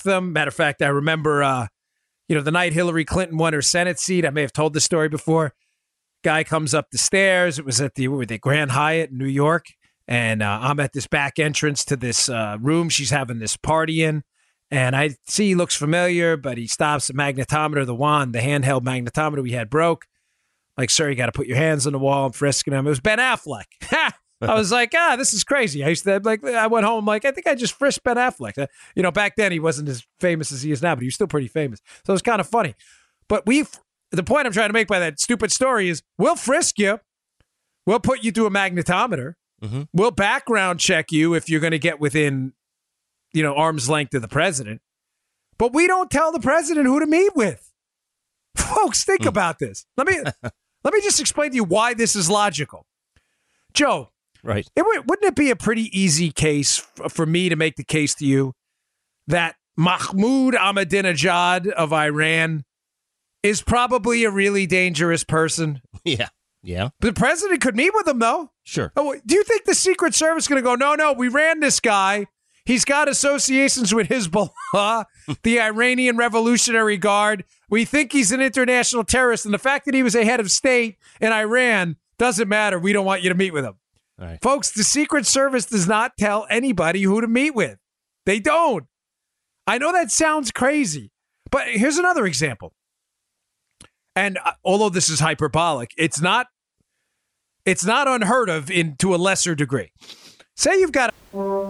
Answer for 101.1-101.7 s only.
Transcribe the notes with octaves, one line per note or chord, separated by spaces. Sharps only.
G3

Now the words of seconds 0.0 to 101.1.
them. Matter of fact, I remember, uh, you know, the night Hillary Clinton won her Senate seat. I may have told this story before. Guy comes up the stairs. It was at the, were Grand Hyatt in New York. And uh, I'm at this back entrance to this uh, room she's having this party in. And I see he looks familiar, but he stops the magnetometer, the wand, the handheld magnetometer we had broke. Like, sir, you got to put your hands on the wall. I'm frisking him. It was Ben Affleck. Ha! I was like, ah, this is crazy. I used to like, I went home like, I think I just frisked Ben Affleck. Uh, You know, back then he wasn't as famous as he is now, but he was still pretty famous. So it was kind of funny. But we, the point I'm trying to make by that stupid story is, we'll frisk you. We'll put you through a magnetometer. Mhm. We'll background check you if you're going to get within, you know, arm's length of the president. But we don't tell the president who to meet with. Folks, think about this. Let me let me just explain to you why this is logical. Joe, Right. it would, wouldn't it be a pretty easy case for me to make the case to you that Mahmoud Ahmadinejad of Iran is probably a really dangerous person. Yeah. Yeah. The president could meet with him, though. Sure. Oh, do you think the Secret Service is going to go, no, no, we ran this guy. He's got associations with Hezbollah, the Iranian Revolutionary Guard. We think he's an international terrorist. And the fact that he was a head of state in Iran doesn't matter. We don't want you to meet with him. Right. Folks, the Secret Service does not tell anybody who to meet with. They don't. I know that sounds crazy, but here's another example. And uh, although this is hyperbolic, it's not it's not unheard of in to a lesser degree. Say you've got